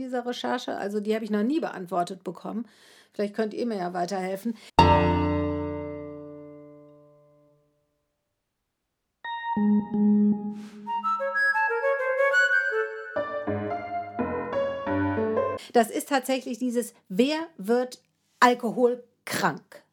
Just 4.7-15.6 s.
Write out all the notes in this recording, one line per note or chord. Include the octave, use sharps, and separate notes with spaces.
F2 D3 A#5
A#5
G#3
G#3
A#5
E6
C#5
G#6
A5
A#4
C#5
C5
C#5
F#6
G6
A4
D5
G#2
F5
F1
C#5
G2
A3
C5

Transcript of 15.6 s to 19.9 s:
Das ist tatsächlich dieses, wer wird alkoholkrank?